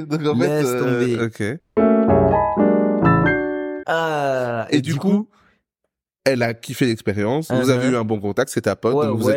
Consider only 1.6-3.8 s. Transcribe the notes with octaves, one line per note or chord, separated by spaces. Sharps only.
A3 A#3 C#4 F#4 E5
C2 F#2 G4 G#4 C#5 E5
D#5 G#5 A5 B5
F#3 G#3 A#3 D4 G4
A1 C#3 B5 E6 A6
D4 F#4 G6 C7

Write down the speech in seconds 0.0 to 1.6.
Ok, donc en fait, Laisse euh, tomber. ok.